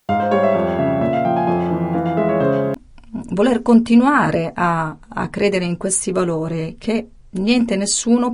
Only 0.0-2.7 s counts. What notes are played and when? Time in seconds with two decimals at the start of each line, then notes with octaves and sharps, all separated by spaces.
0.09 G#2 F5
0.20 C5
0.31 G3 C#5
0.43 E5
0.55 F2 E5
0.79 C#3 E5
1.01 A#2 E5
1.13 F5
1.25 F3 G5
1.36 G#5
1.47 F2 G#5
1.70 E3
1.93 E3 F5
2.05 F5
2.17 G#3 E5
2.29 C#5
2.40 C#3 C5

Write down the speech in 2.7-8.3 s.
voler continuare a, a credere in questi valori che niente nessuno